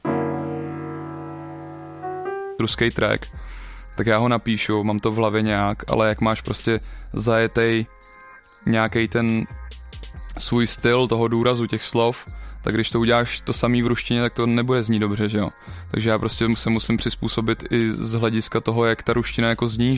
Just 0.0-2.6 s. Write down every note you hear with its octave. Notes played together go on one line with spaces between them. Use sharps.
F#2 D3 F#3 A#3 E4
F#4
G4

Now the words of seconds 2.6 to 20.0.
ruský track, tak já ho napíšu, mám to v hlavě nějak, ale jak máš prostě zajetej nějaký ten svůj styl toho důrazu těch slov, tak když to uděláš to samý v ruštině, tak to nebude znít dobře, že jo. Takže já prostě se musím přizpůsobit i z hlediska toho, jak ta ruština jako zní,